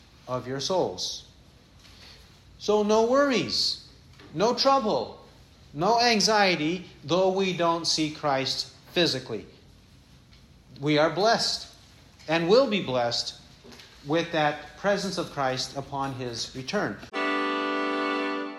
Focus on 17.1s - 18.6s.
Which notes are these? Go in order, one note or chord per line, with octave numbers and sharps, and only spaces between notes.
G3 A3 B3 D4